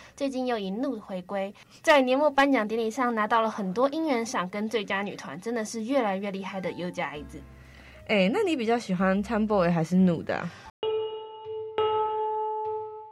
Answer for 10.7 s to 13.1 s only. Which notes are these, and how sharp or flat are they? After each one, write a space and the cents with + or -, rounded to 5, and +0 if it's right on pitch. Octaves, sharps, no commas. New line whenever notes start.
A4 -10
A4 -30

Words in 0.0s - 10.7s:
最近又以 Nude 回归，在年末颁奖典礼上拿到了很多音源赏跟最佳女团，真的是越来越厉害的优家 IDOL。哎，那你比较喜欢 Tomboy 还是 Nude 啊？